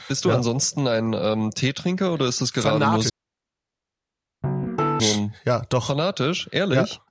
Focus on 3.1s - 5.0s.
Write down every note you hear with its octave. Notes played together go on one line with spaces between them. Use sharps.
B1 C#3
A#3 B3
D3 B3 E4 A4